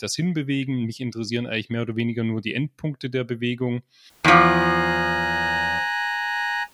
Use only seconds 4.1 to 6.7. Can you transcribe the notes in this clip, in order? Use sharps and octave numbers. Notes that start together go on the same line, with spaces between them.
E2 F3 G#5 A#5 F#6